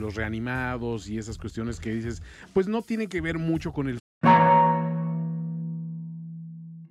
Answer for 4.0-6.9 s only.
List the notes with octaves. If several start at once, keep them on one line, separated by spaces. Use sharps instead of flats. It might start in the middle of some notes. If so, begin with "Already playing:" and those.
E3 A#3 C#5 F#5 A#5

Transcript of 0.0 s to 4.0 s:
los reanimados y esas cuestiones que dices, pues no tiene que ver mucho con el